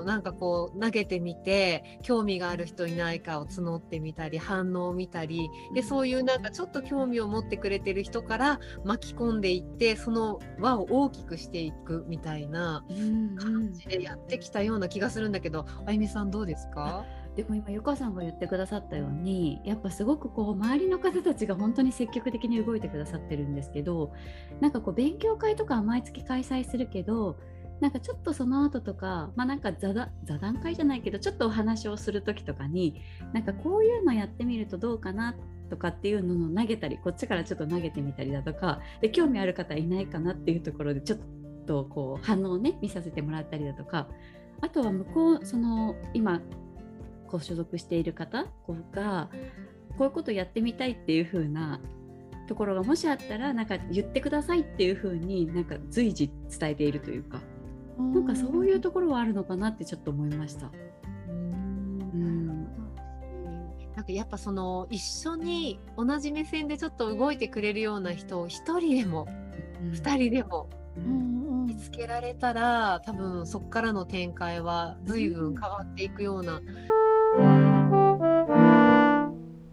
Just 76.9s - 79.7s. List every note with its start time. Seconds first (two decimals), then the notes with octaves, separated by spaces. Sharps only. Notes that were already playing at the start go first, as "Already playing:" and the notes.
Already playing: A4
77.35 D3 G3 C4
77.91 G4
78.21 E4
78.49 E3 A#3 D4